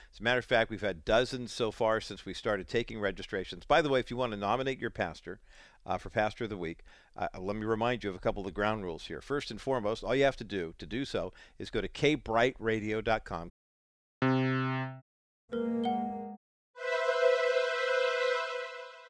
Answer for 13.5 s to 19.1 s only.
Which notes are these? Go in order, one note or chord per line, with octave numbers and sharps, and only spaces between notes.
C3
G#3 A#3 A#4 B4
F#5 G7
B4 C5 E5